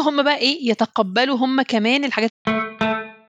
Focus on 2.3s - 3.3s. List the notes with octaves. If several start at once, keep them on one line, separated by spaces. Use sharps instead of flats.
A3
A3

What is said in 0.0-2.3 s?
هم بقى إيه؟ يتقبلوا هم كمان الحاجات